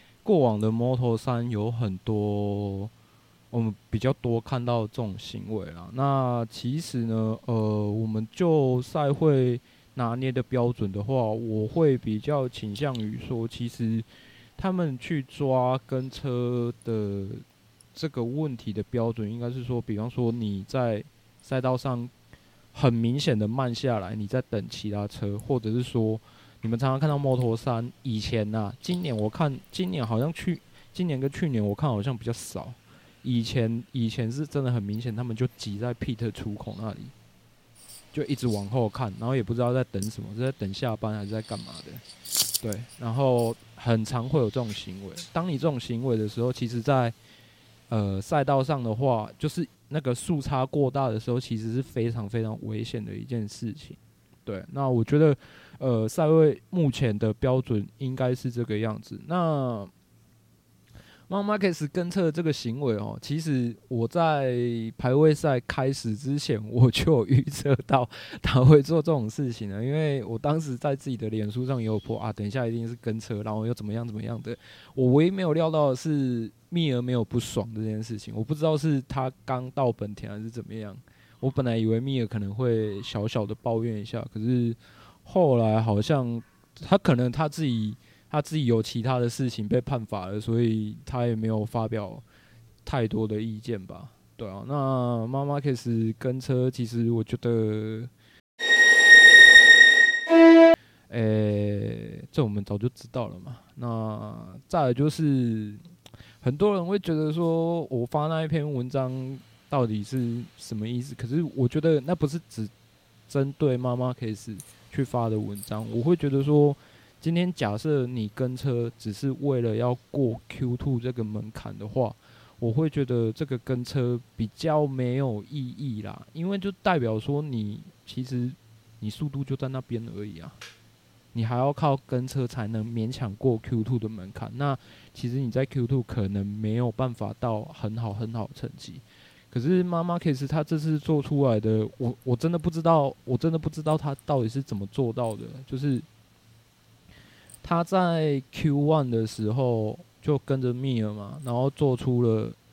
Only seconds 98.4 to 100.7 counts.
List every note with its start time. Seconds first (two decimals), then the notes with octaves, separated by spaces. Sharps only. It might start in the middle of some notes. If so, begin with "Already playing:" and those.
98.64 A#6
100.29 E4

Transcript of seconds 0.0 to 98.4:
过往的 Moto3 有很多 我们比较多看到这种行为啦。那其实呢，呃，我们就赛会拿捏的标准的话，我会比较倾向于说，其实他们去抓跟车的这个问题的标准，应该是说，比方说你在赛道上。很明显的慢下来，你在等其他车，或者是说，你们常常看到 Moto3 以前呐、啊，今年我看今年好像去，今年跟去年我看好像比较少。以前以前是真的很明显，他们就挤在 pit 出口那里，就一直往后看，然后也不知道在等什么，是在等下班还是在干嘛的？对，然后很常会有这种行为。当你这种行为的时候，其实在呃赛道上的话，就是。那个速差过大的时候，其实是非常非常危险的一件事情。对，那我觉得，呃，赛会目前的标准应该是这个样子。那马马奎斯跟车的这个行为哦，其实我在排位赛开始之前，我就有预测到他会做这种事情了，因为我当时在自己的脸书上也有播啊，等一下一定是跟车，然后又怎么样怎么样的。我唯一没有料到的是。密儿没有不爽这件事情，我不知道是他刚到本田还是怎么样。我本来以为密儿可能会小小的抱怨一下，可是后来好像他可能他自己他自己有其他的事情被判罚了，所以他也没有发表太多的意见吧。对啊，那马马奎斯跟车，其实我觉得，